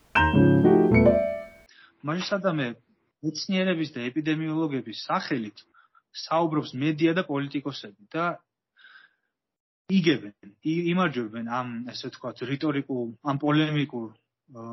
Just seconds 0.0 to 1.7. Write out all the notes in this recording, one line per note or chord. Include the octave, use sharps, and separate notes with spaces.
D#2 A#5 C6 G6 E7
G#2 C#3 F3
F3 A3 D#4 F#4 G4
D#1 A3 B3 C#7
D5 E5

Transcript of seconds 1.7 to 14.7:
მაშინ სადამე მეცნიერების და ეპიდემიოლოგების სახელით საუბრობს მედია და პოლიტიკოსები და იგებენ, იმარჯვებენ ამ ესე ვთქვათ რიტორიკულ, ამ პოლემიკურ